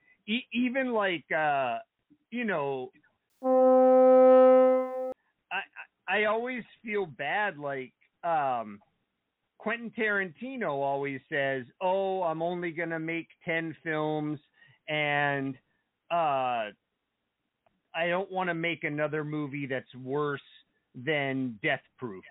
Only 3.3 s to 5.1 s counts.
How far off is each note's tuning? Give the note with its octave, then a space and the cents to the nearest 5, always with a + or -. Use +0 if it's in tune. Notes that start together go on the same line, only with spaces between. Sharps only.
C4 -30